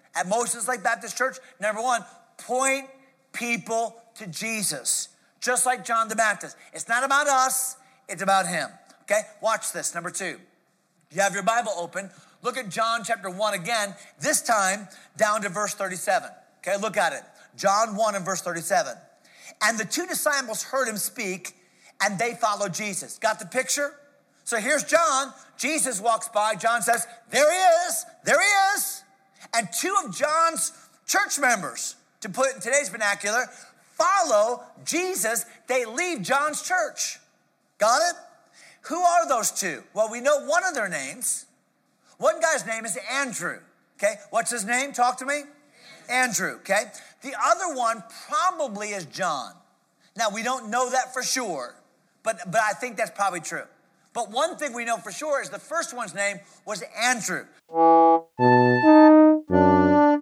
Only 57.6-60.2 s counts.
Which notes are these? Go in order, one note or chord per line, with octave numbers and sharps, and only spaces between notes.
E3
B2 A5
D#4
F#2 D4